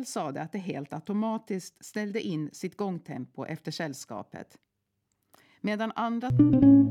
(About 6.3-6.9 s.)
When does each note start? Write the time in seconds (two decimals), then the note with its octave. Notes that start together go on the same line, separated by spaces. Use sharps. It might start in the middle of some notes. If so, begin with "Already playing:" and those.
Already playing: B2
6.39 D4
6.53 C4
6.62 A2 C#4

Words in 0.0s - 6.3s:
sade att det helt automatiskt ställde in sitt gångtempo efter sällskapet. Medan andra